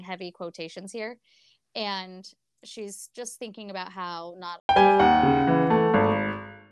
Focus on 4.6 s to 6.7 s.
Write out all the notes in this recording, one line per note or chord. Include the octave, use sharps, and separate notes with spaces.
G5
G3 G#5
D#2 F#5
C#3
E3
A3
G#1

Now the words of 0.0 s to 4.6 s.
heavy quotations here. And she's just thinking about how not